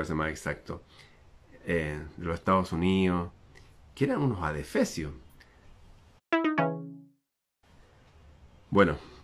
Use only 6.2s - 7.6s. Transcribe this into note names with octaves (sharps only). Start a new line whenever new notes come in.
E4
D#4
C#3 E3 C#4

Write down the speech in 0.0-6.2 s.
ser más exacto, eh, de los Estados Unidos, que eran unos adefesios?